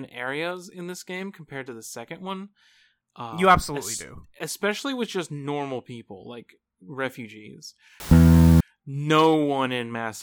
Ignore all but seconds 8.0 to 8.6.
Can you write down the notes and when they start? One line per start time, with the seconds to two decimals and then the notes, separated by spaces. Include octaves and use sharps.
8.11 E2